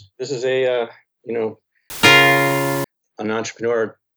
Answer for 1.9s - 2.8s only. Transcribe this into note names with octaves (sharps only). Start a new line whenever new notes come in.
C#3 F4 A#4